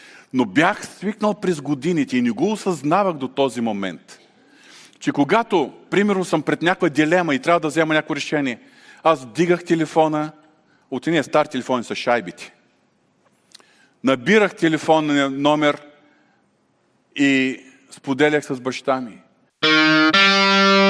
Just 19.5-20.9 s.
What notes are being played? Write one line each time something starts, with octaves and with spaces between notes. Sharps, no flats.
D#3
G3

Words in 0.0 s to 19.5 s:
Но бях свикнал през годините и не го осъзнавах до този момент. Че когато, примерно, съм пред някаква дилема и трябва да взема някакво решение, аз дигах телефона, от един стар телефон с шайбите. Набирах телефонния номер и споделях с баща ми.